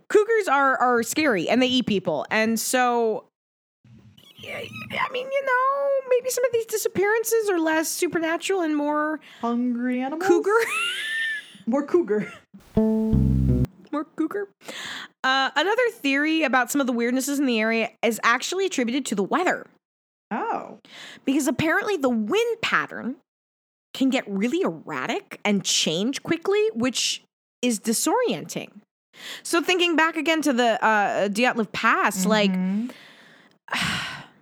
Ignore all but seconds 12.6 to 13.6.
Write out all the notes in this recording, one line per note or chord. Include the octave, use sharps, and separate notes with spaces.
A3
C2
B2